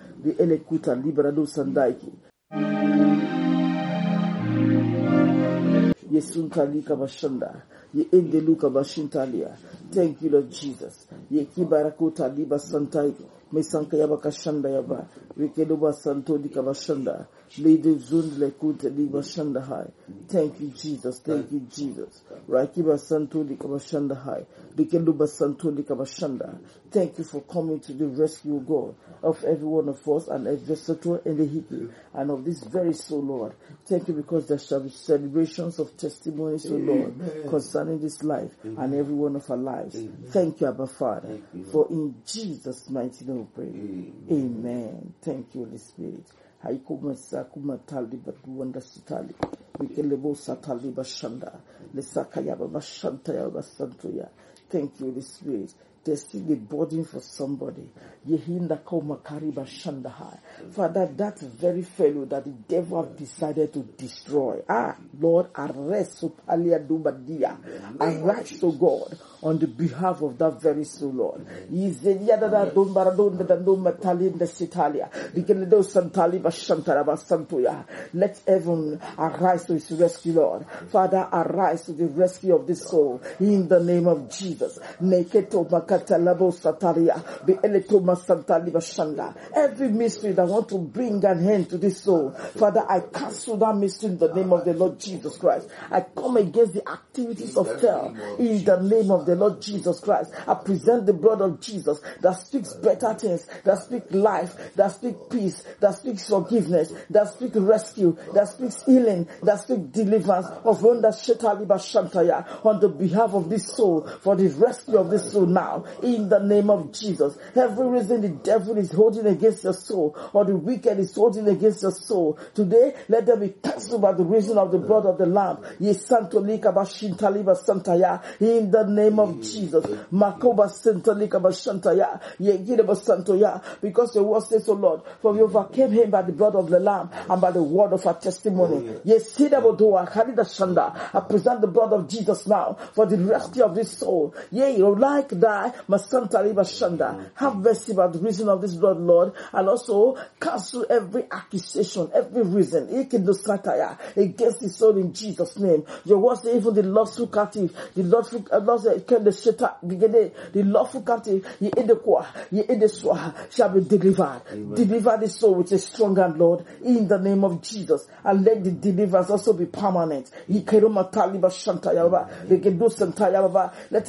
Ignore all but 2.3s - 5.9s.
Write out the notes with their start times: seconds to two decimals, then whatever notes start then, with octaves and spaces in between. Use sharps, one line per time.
2.49 D#3 G#3 D4 D#5 G5
3.12 F3 C4 D#4
3.75 D3 F3 G#3
4.36 A#2 F3 C4 D#4
4.99 C3 F3 C4 D#4 D5 F5
5.30 C5 D#5
5.61 F3 G#3 C4 D#4 A#4 D5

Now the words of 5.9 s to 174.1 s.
Yesunta Lika Bashanda, ye ende luka bashintalia. Thank you, Lord Jesus. Ye kibarakuta liba santai. Mesanka yaba kashanda yaba. Wikedoba santo dika bashanda. Lady Zundle Kuteli Bashandahai. Thank you, Jesus. Thank you, Jesus. Rakiba Santuli Kabashandahai. Bikeluba Santuli Kabashanda. Thank you for coming to the rescue, God, of every one of us and every settle in the hickey and of this very soul, Lord. Thank you because there shall be celebrations of testimonies, O Lord, concerning this life and every one of our lives. Thank you, Abba Father, for in Jesus' mighty name we pray. Amen. Thank you, Holy Spirit haikuma sakuma tali batuanda sitali wikelebo satali bashanda lesaka yaba bashanta yaba santoya thank you the spirit there's still a burden for somebody. Father, that very fellow that the devil have decided to destroy. Ah, Lord, arrest. Arise to God on the behalf of that very soul, Lord. Let heaven arise to his rescue, Lord. Father, arise to the rescue of this soul in the name of Jesus. Every mystery that want to bring an end to this soul, Father, I cancel that mystery in the name of the Lord Jesus Christ. I come against the activities of hell in the name of the Lord Jesus Christ. I present the blood of Jesus that speaks better things, that speaks life, that speaks peace, that speaks forgiveness, that speaks rescue, that speaks healing, that speaks deliverance of on the behalf of this soul, for the rescue of this soul now in the name of Jesus. Every reason the devil is holding against your soul or the wicked is holding against your soul, today let them be cancelled by the reason of the blood of the Lamb. In the name of Jesus. Because the word says, O Lord, for we overcame him by the blood of the Lamb and by the word of our testimony. Ye Sidabodoa Harida Shanda. I present the blood of Jesus now for the rescue of this soul. Yea, you like that have mercy about the reason of this blood, Lord, and also cancel every accusation, every reason against his soul in Jesus' name. Your word says even the lawful captive, the lawful, uh, the, the lawful captive, ye in the kwa, ye in the swa, shall be delivered. Amen. Deliver the soul with a strong hand, Lord, in the name of Jesus, and let the deliverance also be permanent. Let